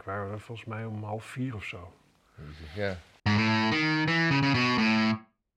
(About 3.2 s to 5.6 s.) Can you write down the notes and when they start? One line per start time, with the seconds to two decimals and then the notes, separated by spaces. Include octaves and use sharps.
3.26 G#2
3.37 A2
3.71 D#3
4.08 E3
4.31 C#3
4.43 C#3
4.54 B2
4.78 A2